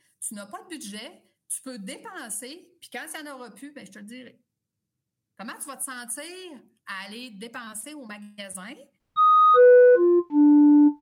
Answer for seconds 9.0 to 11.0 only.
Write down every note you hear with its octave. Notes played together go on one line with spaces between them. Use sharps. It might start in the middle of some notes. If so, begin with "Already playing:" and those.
D#6
B4
F4
D4